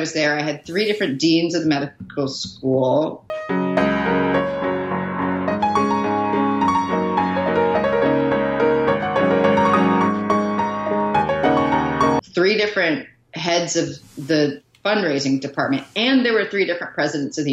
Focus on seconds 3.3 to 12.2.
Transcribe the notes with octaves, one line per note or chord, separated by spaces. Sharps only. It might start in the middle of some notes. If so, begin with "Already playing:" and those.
Already playing: D#5
C#3 F#3
C#2 D#5
C#3 F#3 A#4
F#1 C#5
F#2 F#3
F#1
F#2 F#3
G#2 D#5
G#5
G#3 C#4 C#6
A#5
G#2
G#3 C#4
F#2 A#5
C#6
A#5
F#3 A#3 D#4
F#2 G#5
C#5
F#3 A#3 D#4
A#4
C#2 D#5
C#5
A#4
C#3 A#3 D#4 C#5
C#2 C#5
C#3 A#3 D#4 A#4
G#1 C#5
F#5
G#2 F#3 C#4 C#5
A#4
G#1 C#5
A#5
C#6
G#2 F#3 C#4 D#6
G#2 C#6
G#3 D#4 C#6
G#2 A#5
G#3 D#4
D#2 G#5
C#5
C#3 A#3 D#4 F#5
C#6
D#2 A#5
C#3 A#3 D#4 C#6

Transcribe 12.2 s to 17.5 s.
three different heads of the fundraising department, and there were three different presidents of the